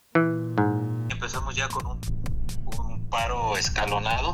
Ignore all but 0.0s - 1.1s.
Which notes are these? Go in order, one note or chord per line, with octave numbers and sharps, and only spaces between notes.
A#2 E3
G#2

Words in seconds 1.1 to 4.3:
empezamos ya con un, un paro escalonado.